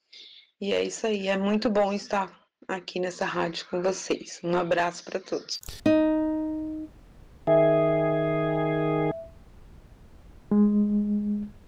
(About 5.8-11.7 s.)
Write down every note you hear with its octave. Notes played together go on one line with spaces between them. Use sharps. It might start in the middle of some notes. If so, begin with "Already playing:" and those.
D#4
D#3 G#4 E5
G#3